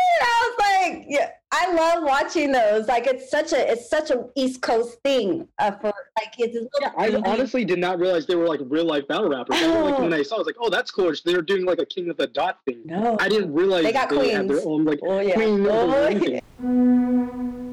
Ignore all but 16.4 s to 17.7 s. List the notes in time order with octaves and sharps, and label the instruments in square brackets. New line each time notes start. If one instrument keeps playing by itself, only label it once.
[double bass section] B3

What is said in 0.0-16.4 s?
i was like yeah i love watching those like it's such a it's such a east coast thing uh, for like it's Yeah, I honestly did not realize they were like real life battle rappers. Was, like Oh. when I saw, it, I was like, "Oh, that's cool." They were doing like a King of the Dot thing. no I didn't realize They got had queens. their own like oh yeah queen oh, thing.